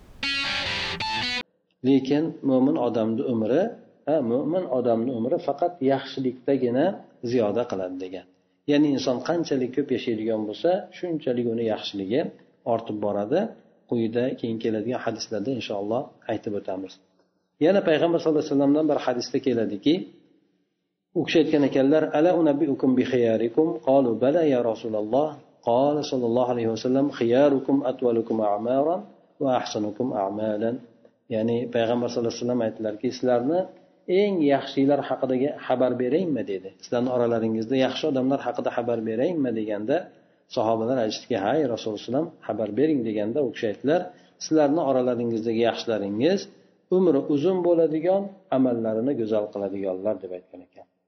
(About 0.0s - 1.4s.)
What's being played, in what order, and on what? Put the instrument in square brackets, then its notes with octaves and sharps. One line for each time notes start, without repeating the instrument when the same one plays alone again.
[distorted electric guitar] C#4
G3 C#4
F2 G3
A2 A5
B3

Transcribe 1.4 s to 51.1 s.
Lekin mo'min odamni umri mo'min odamni umri faqat yaxshilikdagina ziyoda qiladi degan. ya'ni inson qanchalik ko'p yashaydigan bo'lsa shunchalik uni yaxshiligi ortib boradi. Quyida keyin keladigan hadislarda inshaalloh aytib o'tamiz. Yana payg'ambar sallallohu alayhi vasallamdan bir hadisda keladiki u kishi aytgan ekanlar ala unabbiukum bi qalu bala ya rasululloh qala sollallohu alayhi vasallam xiyarukum atvalukum a'maran va ahsanukum a'malan. Ya'ni payg'ambar sallallohu alayhi vasallam aytdilarki sizlarni eng yaxshilar haqidagi xabar beraymi dedi. Sizlarni oralaringizda yaxshi odamlar haqida xabar beraymi deganda sahobalar aytishdiki hay rasululloh xabar bering deganda u kishi aytdilar sizlarni oralaringizdagi yaxshilaringiz umri uzun bo'ladigan amallarini go'zal qiladiganlar deb aytgan ekan.